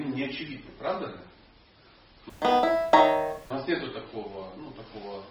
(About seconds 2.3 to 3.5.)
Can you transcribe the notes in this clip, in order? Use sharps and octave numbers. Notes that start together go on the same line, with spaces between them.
D#3 B3
E4
D#3 C#5 E5 A#5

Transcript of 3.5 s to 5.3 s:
нас нету такого, ну, такого